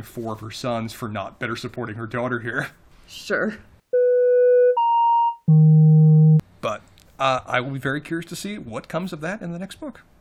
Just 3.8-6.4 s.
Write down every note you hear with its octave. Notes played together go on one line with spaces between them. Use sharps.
B4
A#5
D#3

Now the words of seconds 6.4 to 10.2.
But uh, I will be very curious to see what comes of that in the next book.